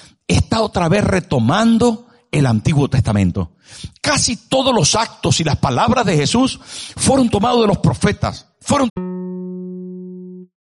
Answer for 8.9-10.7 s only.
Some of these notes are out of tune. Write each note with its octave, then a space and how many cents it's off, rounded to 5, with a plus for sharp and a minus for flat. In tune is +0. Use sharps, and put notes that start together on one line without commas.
F#3 -25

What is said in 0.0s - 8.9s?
está otra vez retomando el Antiguo Testamento. Casi todos los actos y las palabras de Jesús fueron tomados de los profetas, fueron